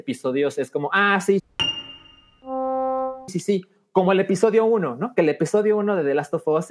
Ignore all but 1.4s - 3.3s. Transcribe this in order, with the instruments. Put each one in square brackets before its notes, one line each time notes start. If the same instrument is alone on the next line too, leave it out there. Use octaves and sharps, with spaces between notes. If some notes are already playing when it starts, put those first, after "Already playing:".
[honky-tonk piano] F7
[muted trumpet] C4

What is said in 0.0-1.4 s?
episodios es como, ah, sí,